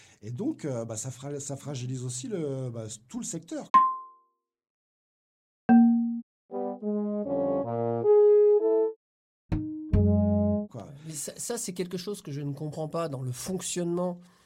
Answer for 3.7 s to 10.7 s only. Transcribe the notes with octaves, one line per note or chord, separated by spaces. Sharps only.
C6
A#3
G3 B3
G#3
F2 D3 G3 C#4 C#5
A#2
G#4
E4 A4
D#4
F#2 G#3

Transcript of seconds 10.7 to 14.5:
Quoi. Mais ça, ça, c'est quelque chose que je ne comprends pas dans le fonctionnement.